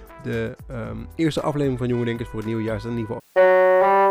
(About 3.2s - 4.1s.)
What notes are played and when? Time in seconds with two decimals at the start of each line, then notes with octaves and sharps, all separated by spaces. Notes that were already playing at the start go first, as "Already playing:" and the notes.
3.36 F#3
3.81 G3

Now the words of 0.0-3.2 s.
De um, eerste aflevering van Jonge Denkers voor het nieuwe jaar is in ieder geval